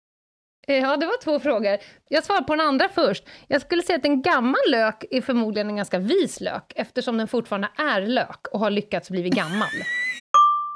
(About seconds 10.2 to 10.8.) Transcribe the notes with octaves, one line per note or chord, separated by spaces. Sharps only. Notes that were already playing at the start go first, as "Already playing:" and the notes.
D6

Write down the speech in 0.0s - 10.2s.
Eh, Ja, det var två frågor. Jag svarar på den andra först. Jag skulle säga att en gammal lök är förmodligen en ganska vis lök, eftersom den fortfarande är lök och har lyckats bli gammal.